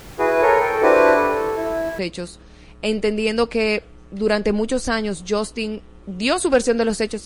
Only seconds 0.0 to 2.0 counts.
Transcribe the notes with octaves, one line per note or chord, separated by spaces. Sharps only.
E4 F#4 G#4 B4
A4 A#4 C#5
A4 G5
D4 E4 F#4 G4 B4 C5
A4
E4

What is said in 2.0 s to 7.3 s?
hechos, entendiendo que durante muchos años Justin dio su versión de los hechos